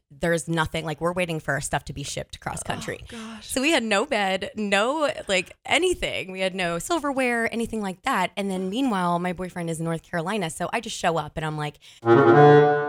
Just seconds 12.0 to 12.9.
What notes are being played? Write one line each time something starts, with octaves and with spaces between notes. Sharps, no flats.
A#2
C#3
A#2
D3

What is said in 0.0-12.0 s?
There's nothing like we're waiting for our stuff to be shipped cross country. Oh. So we had no bed, no like anything. We had no silverware, anything like that. And then meanwhile, my boyfriend is in North Carolina. So I just show up and I'm like,